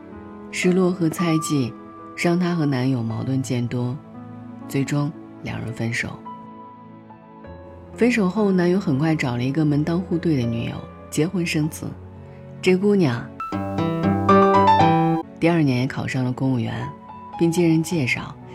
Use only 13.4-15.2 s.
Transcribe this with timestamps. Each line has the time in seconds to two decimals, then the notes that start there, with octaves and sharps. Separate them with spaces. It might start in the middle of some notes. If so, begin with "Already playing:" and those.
Already playing: E6
13.52 G2
13.78 E3
14.03 G2
14.29 G3 D6
14.42 D6
14.54 G2 B5
14.67 A5
14.79 E3 G5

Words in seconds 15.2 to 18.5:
第二年也考上了公务员，并经人介绍